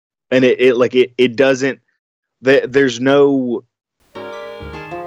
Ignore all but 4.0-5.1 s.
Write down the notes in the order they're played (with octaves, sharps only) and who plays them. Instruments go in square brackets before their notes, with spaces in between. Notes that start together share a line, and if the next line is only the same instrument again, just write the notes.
[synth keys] G#2 C#4 F#4 [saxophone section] G#3 A#4 [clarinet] D5 [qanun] A#5
[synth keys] D6 B6
D2 G#2
[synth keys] D#3 [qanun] G#4 C6 C#6 [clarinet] A5
[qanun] F3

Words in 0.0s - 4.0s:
And it, it like it, it doesn't th- there's no